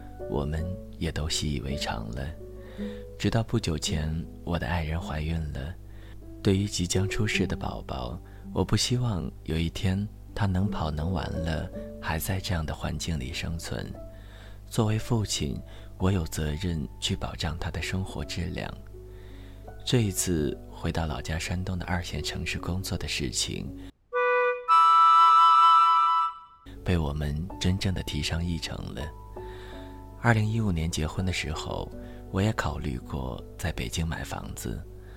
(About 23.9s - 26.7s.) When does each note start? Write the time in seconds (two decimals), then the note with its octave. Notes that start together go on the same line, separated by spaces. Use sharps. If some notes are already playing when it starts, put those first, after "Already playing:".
24.12 B4 D6
24.68 B5 D6 E6